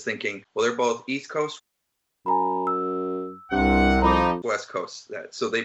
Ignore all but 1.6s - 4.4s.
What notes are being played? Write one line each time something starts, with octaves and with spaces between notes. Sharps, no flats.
F#2 G#5 A#5 B5
E6
C2 G2 C3 F#5
F2 F3 D#4 A#5 B5 D6